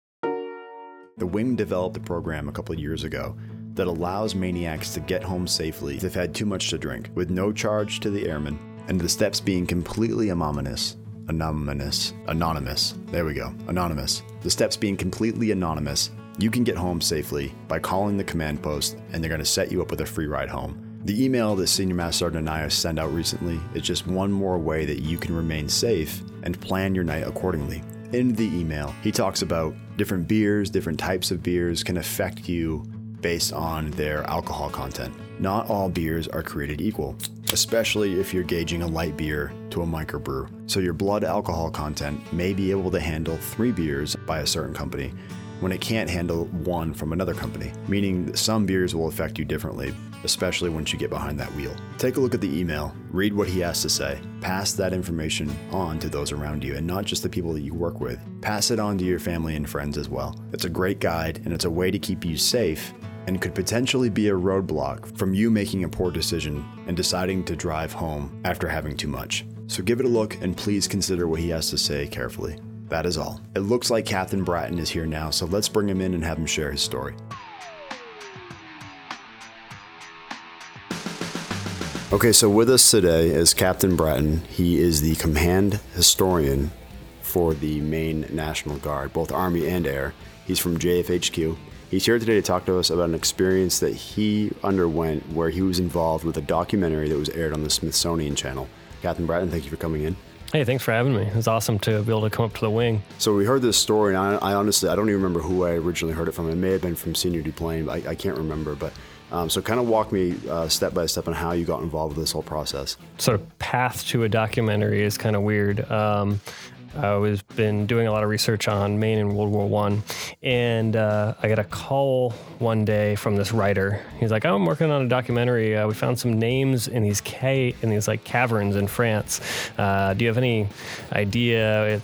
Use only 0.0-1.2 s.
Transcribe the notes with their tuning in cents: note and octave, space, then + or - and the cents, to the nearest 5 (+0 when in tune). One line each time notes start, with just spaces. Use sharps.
D4 -40 F#4 -10 A#4 -20